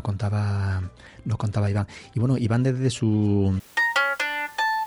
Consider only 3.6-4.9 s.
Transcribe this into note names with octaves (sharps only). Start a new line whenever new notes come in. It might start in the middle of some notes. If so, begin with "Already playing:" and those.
A#5
C#4
D4
A5